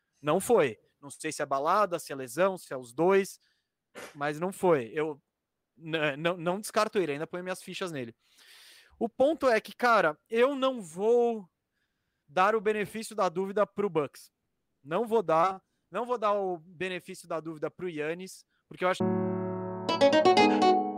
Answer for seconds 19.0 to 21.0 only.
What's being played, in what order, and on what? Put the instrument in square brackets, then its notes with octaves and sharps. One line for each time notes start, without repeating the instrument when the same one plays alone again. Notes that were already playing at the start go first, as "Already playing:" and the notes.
Already playing: [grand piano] A2 F#3
[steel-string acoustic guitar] E4
C#4
D#4
F#4
[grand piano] G#3 B3 D#4 A4 [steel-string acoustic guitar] G#4
[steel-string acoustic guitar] F#4